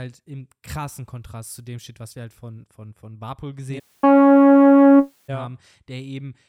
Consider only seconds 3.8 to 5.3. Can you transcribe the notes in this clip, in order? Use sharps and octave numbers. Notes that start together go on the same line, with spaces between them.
C#4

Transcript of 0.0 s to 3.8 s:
halt im krassen Kontrast zu dem steht, was wir halt von, von, von Barpol gesehen